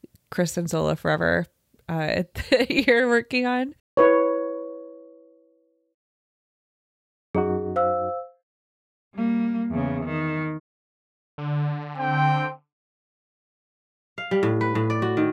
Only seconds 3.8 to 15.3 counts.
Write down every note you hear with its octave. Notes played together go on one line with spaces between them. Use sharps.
E4 B4 C#5
F#2 D#4 F#4 G#4
C5 F5 E6
G3 A#3
E2 C#3
D#3
D3
C4 G5
F5
G3
A2
B4
A2
D5
F#4
D#3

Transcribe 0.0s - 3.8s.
Chris and Zola Forever uh, that you're working on?